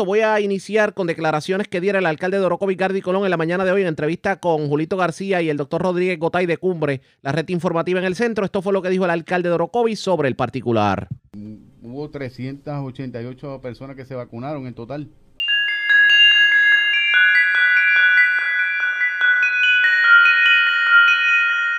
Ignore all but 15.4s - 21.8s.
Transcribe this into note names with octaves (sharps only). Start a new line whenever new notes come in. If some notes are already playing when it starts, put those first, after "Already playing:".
Already playing: F7
G#6
C7
G#6
F7
G#6
C7
G#6
D7
F#6
B6
F#6
D7
F#6
B6
F#6
D7
F#6
B6
F#6
D#7
F#7
A#6
F6
D#7
F#7
A#6
F6
D#7
F#7
A#6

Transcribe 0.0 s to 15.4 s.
Voy a iniciar con declaraciones que diera el alcalde de Orocovi, Gardi Colón, en la mañana de hoy en entrevista con Julito García y el doctor Rodríguez Gotay de Cumbre, la red informativa en el centro. Esto fue lo que dijo el alcalde de Orocovi sobre el particular hubo 388 personas que se vacunaron en total.